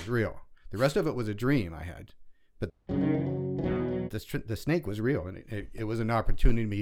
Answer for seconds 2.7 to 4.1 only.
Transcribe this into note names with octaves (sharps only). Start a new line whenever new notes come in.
F#2 C#3 F#3
D#3
E3
F#3
E3
E2 B2 F#3
E3
F#3